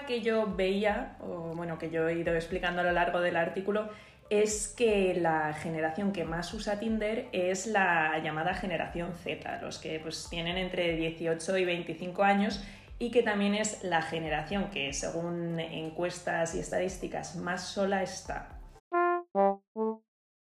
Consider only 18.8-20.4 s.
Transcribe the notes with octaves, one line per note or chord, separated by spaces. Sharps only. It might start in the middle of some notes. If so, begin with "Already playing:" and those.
F4
G3
A3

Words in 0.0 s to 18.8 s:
que yo veía, o bueno, que yo he ido explicando a lo largo del artículo, es que la generación que más usa Tinder es la llamada generación Z, los que pues, tienen entre 18 y 25 años y que también es la generación que según encuestas y estadísticas más sola está.